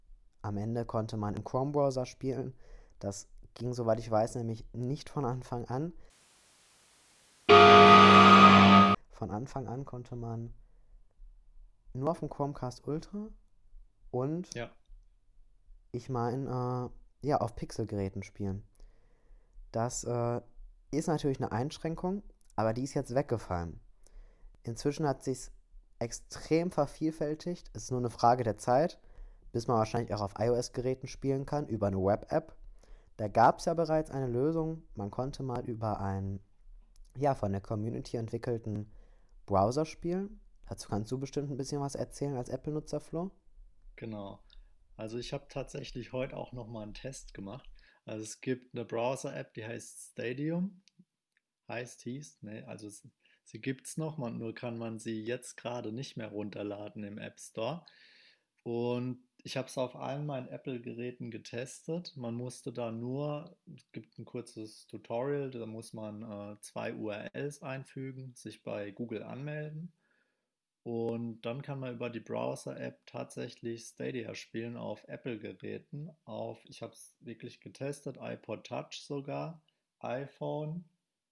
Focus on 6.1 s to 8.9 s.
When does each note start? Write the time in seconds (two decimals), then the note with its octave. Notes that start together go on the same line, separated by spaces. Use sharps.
7.50 G2 A#3 F4 G#4 D6 D#6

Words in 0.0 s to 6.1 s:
Am Ende konnte man im Chrome-Browser spielen. Das ging, soweit ich weiß, nämlich nicht von Anfang an.